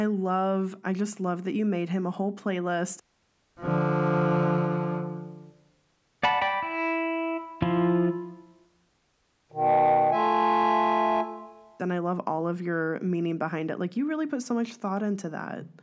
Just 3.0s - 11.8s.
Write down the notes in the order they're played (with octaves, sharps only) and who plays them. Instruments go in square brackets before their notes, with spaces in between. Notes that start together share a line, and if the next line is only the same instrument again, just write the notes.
[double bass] D3 F3
[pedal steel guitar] D5 F#5 A5 B5
D5 G5 B5
E4
F3 E4 F4
[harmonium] B2 D#3
A3 F4 E5 G#5